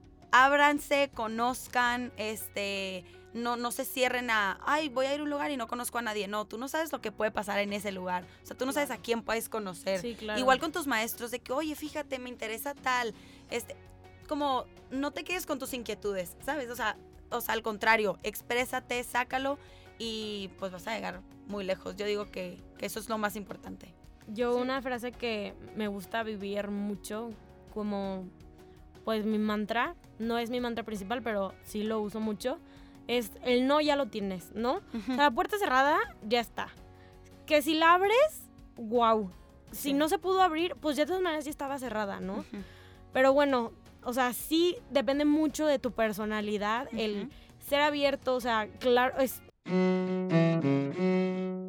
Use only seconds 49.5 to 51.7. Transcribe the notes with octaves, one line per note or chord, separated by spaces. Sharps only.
F#3
E3
C#3
F#3